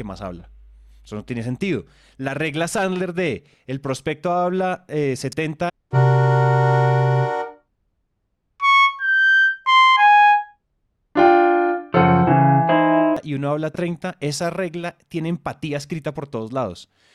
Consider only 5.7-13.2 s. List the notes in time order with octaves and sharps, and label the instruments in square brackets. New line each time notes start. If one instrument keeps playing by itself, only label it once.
[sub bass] C3 [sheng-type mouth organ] D4 F#4 A#4
[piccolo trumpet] C#6
G6
C6
G#5
[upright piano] D4 F4 G5
[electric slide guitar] F#2 C#3 F3 [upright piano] A4 C5 F#5
[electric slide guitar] C#3 [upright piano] E3
[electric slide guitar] D#4 E4 C5